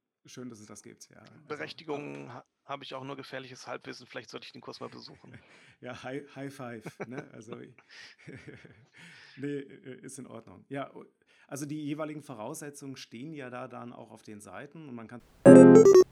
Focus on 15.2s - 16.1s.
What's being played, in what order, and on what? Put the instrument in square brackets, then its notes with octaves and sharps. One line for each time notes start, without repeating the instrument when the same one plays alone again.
[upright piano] C3 F3 G#3 C4 [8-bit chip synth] C#5
[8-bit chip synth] C5
A4
G4
F#4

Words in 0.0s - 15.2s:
schön, dass es das gibt. Ja. Also, Berechtigung also, habe ich auch nur gefährliches Halbwissen. Vielleicht sollte ich den Kurs mal besuchen. Ja, High, high Five. ne? Also, nee, ist in Ordnung. Ja, also die jeweiligen Voraussetzungen stehen ja da dann auch auf den Seiten und man kann